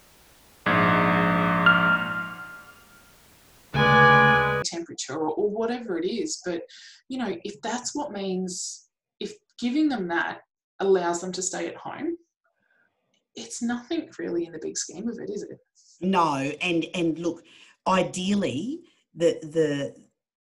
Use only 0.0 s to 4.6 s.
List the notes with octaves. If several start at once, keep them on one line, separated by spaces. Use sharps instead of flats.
A#1 G#2 G#6
F6
D2 C#3 G#3 A3 B4 D5 G#5